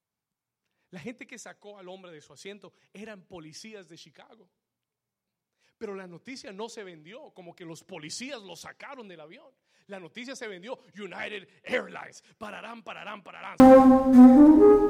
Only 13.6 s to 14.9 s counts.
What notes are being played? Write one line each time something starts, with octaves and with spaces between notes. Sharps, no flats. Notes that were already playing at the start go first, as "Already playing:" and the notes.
Already playing: C4
B3
C4
D4
D#4
G#4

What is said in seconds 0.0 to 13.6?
La gente que sacó al hombre de su asiento eran policías de Chicago. Pero la noticia no se vendió como que los policías lo sacaron del avión. La noticia se vendió United Airlines. Pararán, pararán, pararán.